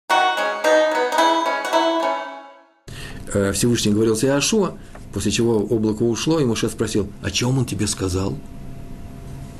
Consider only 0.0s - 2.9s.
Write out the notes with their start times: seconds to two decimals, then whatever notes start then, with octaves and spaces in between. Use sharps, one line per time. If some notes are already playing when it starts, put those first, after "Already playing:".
0.10 D#3 F#4
0.37 G#3 C#4
0.64 B2 D#4
0.91 F#3 B3
1.12 D#4
1.18 C#3 E4
1.46 G#3 C#4
1.65 F#4
1.73 F#3 E4
2.00 A3 C#4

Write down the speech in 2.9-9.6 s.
Э, Всевышний говорил с Яшуа, после чего облако ушло, и Муше спросил, о чем он тебе сказал?